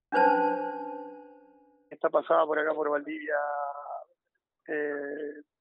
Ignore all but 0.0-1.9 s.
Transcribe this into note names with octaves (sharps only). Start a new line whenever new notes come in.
C#4 D4 B4 C5 A5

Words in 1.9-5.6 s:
esta pasada por acá por Valdivia eh,